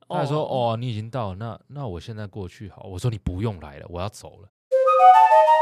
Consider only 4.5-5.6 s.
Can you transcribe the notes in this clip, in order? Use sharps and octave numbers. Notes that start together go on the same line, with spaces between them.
C5
D#6
F#5
A5
D#5
A#5